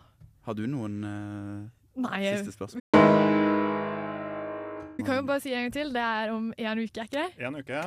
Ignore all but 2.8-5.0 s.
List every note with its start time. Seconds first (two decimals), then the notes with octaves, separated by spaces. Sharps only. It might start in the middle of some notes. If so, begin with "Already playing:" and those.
2.94 G#1 D#3 G#3 E4 B4 C6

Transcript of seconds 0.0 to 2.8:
Har du noen uh, Nei, siste spørsmål?